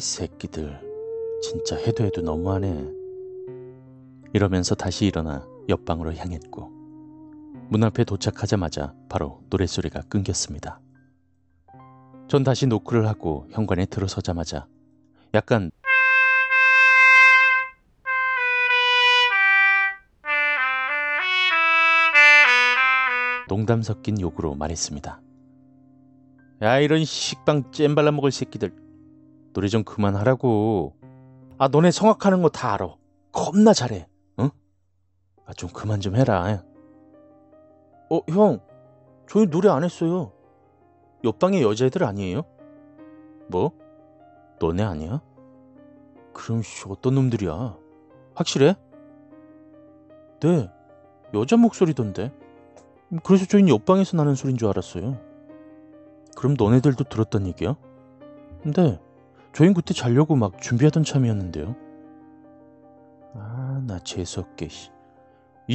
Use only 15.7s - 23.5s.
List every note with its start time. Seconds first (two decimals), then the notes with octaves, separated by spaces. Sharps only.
15.87 C5
16.50 C5
18.07 C5
18.37 B4
18.69 B4
19.32 G4
20.26 D4
20.57 C4
20.89 D4
21.19 F#4
21.51 E4
22.14 D4
22.45 B3
22.76 C4
23.07 B3